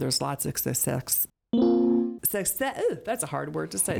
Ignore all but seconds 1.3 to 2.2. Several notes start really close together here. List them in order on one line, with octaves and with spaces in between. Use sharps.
A#3 C4 F4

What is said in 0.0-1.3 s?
There's lots of success.